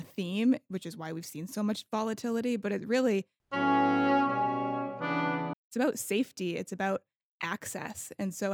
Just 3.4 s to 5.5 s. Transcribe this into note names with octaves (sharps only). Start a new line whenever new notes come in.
A2 F#3 B3 C#4
B2 G3 C#4
C#3 E3 B3 D4